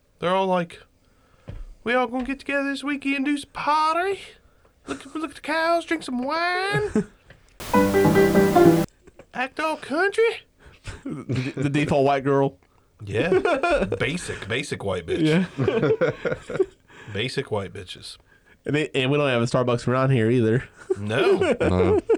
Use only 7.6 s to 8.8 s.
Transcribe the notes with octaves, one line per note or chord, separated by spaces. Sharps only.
G2 B4
G4
A1
G4
G3 G4
F4
E3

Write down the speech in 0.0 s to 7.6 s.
They're all like, "We all gonna get together this weekend and do some pottery." Look, look at the cows, drink some wine,